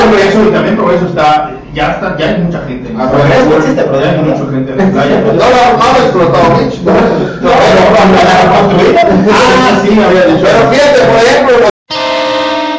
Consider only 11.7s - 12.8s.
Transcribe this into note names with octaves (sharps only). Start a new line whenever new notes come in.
D4 D#4 C5 E5